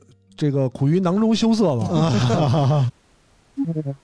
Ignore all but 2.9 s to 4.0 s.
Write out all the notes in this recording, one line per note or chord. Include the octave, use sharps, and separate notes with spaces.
C#4
E3
D#3
C#3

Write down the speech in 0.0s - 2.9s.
这个苦于囊中羞涩嘛。